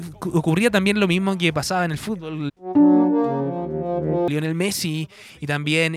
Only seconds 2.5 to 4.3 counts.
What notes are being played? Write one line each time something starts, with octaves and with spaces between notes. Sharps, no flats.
F#3
F#3 D4
A#3
A#3
C#3
F3
D#2
F3
D#2
F3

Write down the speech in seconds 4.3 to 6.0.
Lionel Messi y también...